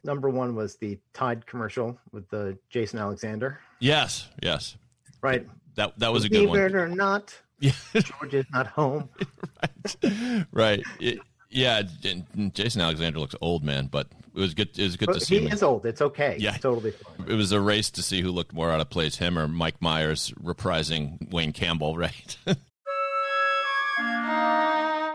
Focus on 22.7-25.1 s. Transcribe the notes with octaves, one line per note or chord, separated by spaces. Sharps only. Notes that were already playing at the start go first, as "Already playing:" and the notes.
C#5 E6
G#6
C#6 D6
A#3 D4 F5
D#4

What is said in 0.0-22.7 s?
Number one was the Tide commercial with the Jason Alexander. Yes, yes. Right. That that was a good Believe one. it or not, Yeah, George is not home. right. It- yeah, Jason Alexander looks old, man, but it was good. It was good But to see he him. is old. It's okay. Yeah. It's totally fine. It was a race to see who looked more out of place, him or Mike Myers reprising Wayne Campbell, right?